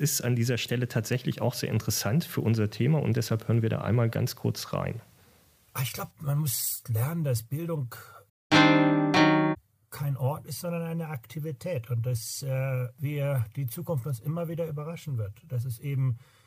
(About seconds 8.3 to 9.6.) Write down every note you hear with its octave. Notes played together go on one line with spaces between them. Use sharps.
D#3 G3 C4 D4 C5
D#3 F#3